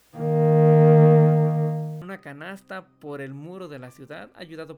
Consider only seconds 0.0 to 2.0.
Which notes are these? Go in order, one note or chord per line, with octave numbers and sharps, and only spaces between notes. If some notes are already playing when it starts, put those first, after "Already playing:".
D#3 A#3